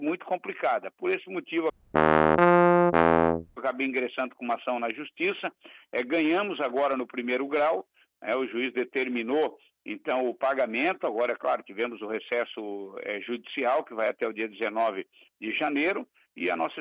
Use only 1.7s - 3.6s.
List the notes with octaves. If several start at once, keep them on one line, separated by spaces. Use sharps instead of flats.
D#2
F3
E2